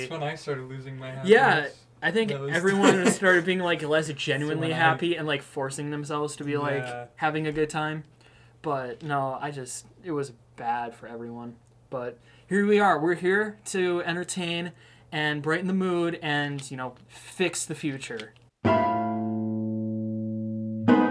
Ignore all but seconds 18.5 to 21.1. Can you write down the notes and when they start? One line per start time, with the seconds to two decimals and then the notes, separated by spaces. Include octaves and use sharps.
18.65 A2 F4 E5 F5 B5
20.88 G#3 B3 D#4 B4 C5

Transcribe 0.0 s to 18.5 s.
that's when I started losing my happiness. Yeah, I think everyone started being like less genuinely I- happy and like forcing themselves to be Yeah. like having a good time. But no, I just it was bad for everyone. But here we are. We're here to entertain and brighten the mood and, you know, fix the future.